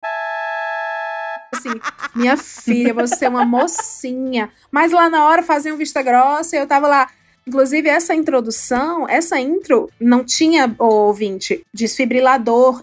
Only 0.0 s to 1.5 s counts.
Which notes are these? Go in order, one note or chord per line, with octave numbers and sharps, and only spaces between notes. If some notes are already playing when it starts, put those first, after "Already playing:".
E5 G#5 A5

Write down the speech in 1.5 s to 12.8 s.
assim: Minha filha, você é uma mocinha. Mas lá na hora faziam vista grossa e eu tava lá. Inclusive, essa introdução, essa intro, não tinha, ô, ouvinte, desfibrilador